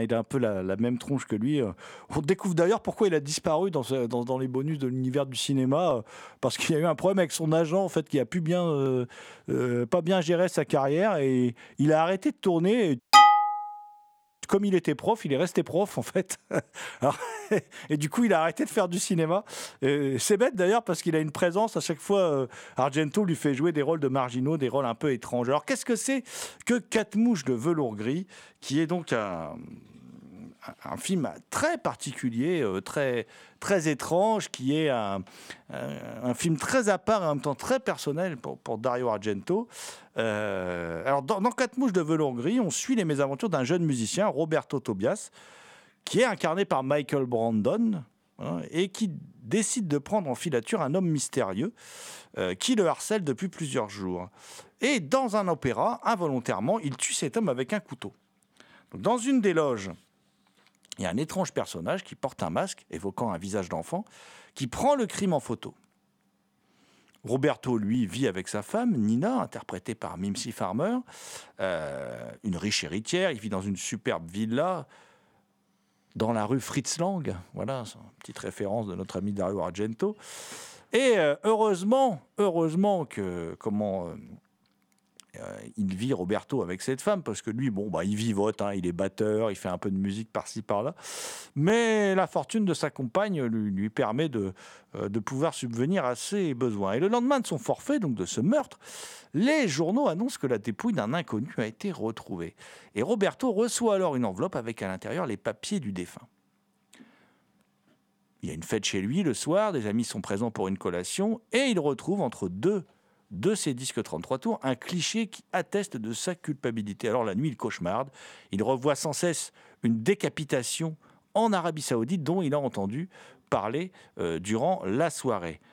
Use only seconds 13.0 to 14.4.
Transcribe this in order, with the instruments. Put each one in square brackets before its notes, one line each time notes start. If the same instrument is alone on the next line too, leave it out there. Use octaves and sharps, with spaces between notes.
[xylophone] G#5 D#6 B6 G7